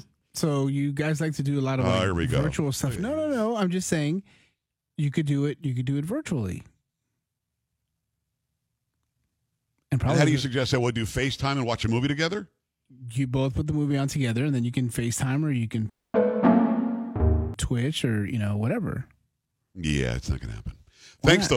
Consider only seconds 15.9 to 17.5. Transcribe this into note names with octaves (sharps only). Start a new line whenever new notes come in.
G#3 A3 A4 B4
F#3 A3 A#3 C4 C#4
D#2 G#2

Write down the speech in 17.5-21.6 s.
Twitch or you know whatever. Yeah, it's not going to happen. Why Thanks, not?